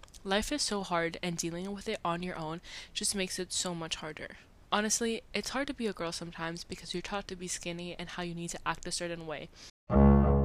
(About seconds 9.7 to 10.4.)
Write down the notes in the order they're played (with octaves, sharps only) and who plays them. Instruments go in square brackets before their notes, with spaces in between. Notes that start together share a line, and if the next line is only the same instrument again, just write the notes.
[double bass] C#2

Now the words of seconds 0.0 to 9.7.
Life is so hard, and dealing with it on your own just makes it so much harder. Honestly, it's hard to be a girl sometimes because you're taught to be skinny and how you need to act a certain way.